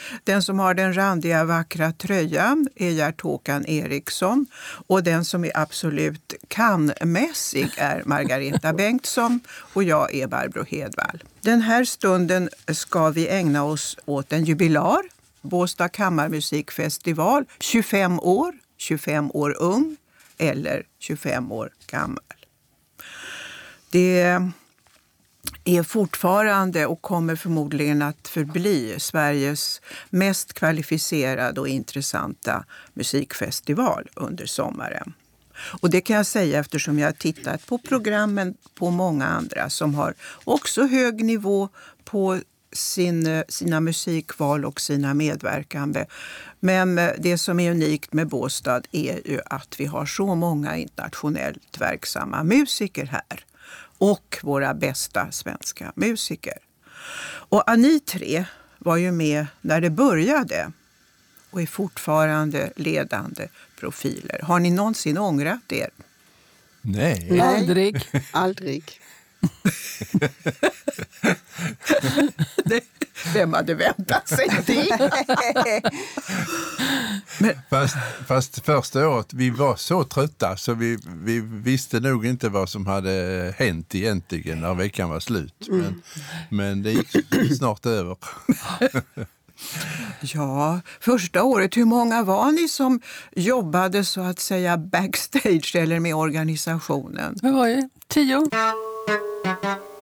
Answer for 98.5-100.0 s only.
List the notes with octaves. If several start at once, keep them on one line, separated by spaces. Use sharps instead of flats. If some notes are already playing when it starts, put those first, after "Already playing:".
A3
G#3
F#3
G3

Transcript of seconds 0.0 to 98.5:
Den som har den randiga vackra tröjan är Gert-Håkan Eriksson. Och den som är absolut kan-mässig är Margareta Bengtsson. Och jag är Barbro Hedvall. Den här stunden ska vi ägna oss åt en jubilar. Båstad kammarmusikfestival. 25 år, 25 år ung eller 25 år gammal. Det är fortfarande och kommer förmodligen att förbli Sveriges mest kvalificerade och intressanta musikfestival under sommaren. Och det kan jag säga eftersom jag har tittat på programmen på många andra som har också hög nivå på sin, sina musikval och sina medverkande. Men det som är unikt med Båstad är ju att vi har så många internationellt verksamma musiker här och våra bästa svenska musiker. Och ni tre var ju med när det började och är fortfarande ledande profiler. Har ni någonsin ångrat er? Nej. Nej. Aldrig. Aldrig. Det- Vem hade väntat sig det? Fast, fast första året, vi var så trötta så vi, vi visste nog inte vad som hade hänt egentligen när veckan var slut. Men, men det gick snart över. Ja, första året, hur många var ni som jobbade så att säga backstage eller med organisationen? Vi var ju tio.